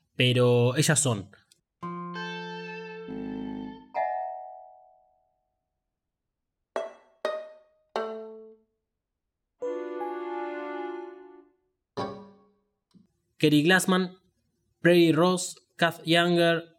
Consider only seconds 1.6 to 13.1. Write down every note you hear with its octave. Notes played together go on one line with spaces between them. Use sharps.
F3 C6
A4 G6
G#1
D#5 E5 F#5 G#5 A#5
E5
D#5
A3
D4 F4 F#4 B4
G#5
C#3 G3 C#4 G4 C#5